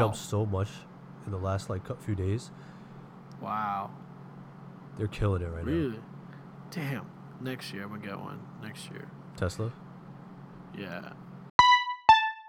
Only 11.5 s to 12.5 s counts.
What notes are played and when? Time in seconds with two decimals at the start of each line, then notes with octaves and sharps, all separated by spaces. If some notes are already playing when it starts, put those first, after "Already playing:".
11.59 B5
12.09 A5